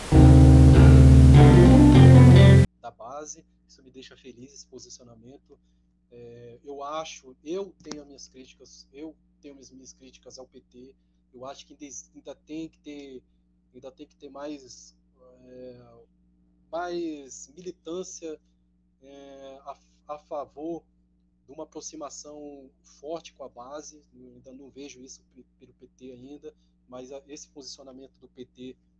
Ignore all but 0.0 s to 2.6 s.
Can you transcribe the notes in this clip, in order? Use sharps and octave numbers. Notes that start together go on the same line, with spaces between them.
D2 C3 D#3
D2 C3
C2 B2 D3
F3
C4
D4
F2 C3 C4
B3
F3
G3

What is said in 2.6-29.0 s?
da base. Isso me deixa feliz, esse posicionamento. É, eu acho, eu tenho as minhas críticas, eu tenho as minhas críticas ao PT. Eu acho que ainda tem que ter, ainda tem que ter mais, é, mais militância é, a, a favor de uma aproximação forte com a base. Eu ainda não vejo isso pelo PT ainda, mas esse posicionamento do PT